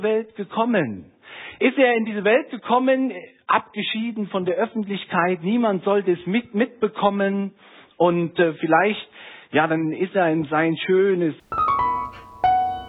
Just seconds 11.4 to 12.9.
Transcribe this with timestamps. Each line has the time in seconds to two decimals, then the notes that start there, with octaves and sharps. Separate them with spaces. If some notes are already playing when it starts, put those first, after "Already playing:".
11.52 E6
11.58 D#6
11.68 C#6
11.79 B5
12.44 F#5